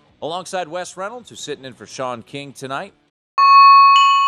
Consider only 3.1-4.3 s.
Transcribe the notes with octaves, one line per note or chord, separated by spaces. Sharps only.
C#6
F#7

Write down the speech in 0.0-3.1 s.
Alongside Wes Reynolds, who's sitting in for Sean King tonight,